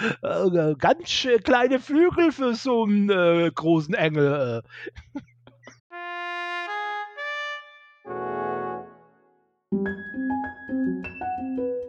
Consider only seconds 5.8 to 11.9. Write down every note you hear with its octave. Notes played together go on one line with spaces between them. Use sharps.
F4
G#4
D5
E2 B2 A3 C#4 F#4 G#4
G3
G#6
C4
G#5
G#6
C4
F#3
E7
F#5
C4
B4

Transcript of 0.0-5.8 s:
äh, äh, ganz äh, kleine Flügel für so einen äh, großen Engel. Äh.